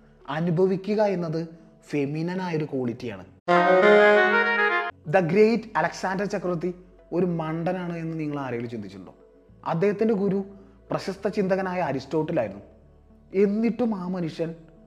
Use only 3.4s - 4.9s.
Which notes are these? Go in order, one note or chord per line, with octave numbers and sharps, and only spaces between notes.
F3 F4
D#4
F#3
G#3 F4
G#4
F#4
A#4
A#4
G#4
F4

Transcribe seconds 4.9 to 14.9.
ദ ഗ്രേറ്റ് അലക്സാണ്ടർ ചക്രവർത്തി ഒരു മണ്ടനാണ് എന്ന് നിങ്ങൾ ആരെങ്കിലും ചിന്തിച്ചിട്ടുണ്ടോ? അദ്ദേഹത്തിന്റെ ഗുരു പ്രശസ്ത ചിന്തകനായ അരിസ്റ്റോട്ടിലായിരുന്നു. എന്നിട്ടും ആ മനുഷ്യൻ